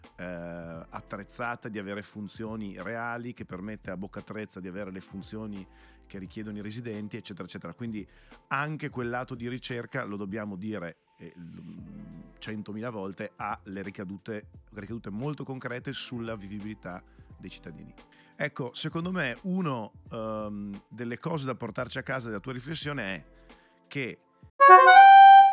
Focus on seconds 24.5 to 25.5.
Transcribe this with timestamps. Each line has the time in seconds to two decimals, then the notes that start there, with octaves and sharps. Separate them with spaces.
24.60 C#5
24.69 F#4
24.78 C5
24.86 F#5
24.95 G5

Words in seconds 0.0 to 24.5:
eh, attrezzata di avere funzioni reali che permette a Bocca Trezza di avere le funzioni che richiedono i residenti eccetera eccetera. Quindi anche quel lato di ricerca lo dobbiamo dire centomila volte ha le ricadute, ricadute molto concrete sulla vivibilità dei cittadini. Ecco, secondo me una um, delle cose da portarci a casa della tua riflessione è che